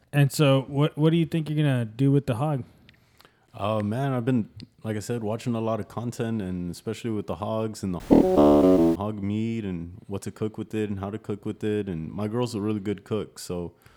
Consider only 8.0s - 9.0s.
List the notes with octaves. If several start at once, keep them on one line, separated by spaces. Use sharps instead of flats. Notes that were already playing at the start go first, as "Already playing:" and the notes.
D#1
F#3
D2
F#2
E2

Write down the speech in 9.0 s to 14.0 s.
hog meat, and what to cook with it, and how to cook with it. And my girl's a really good cook, so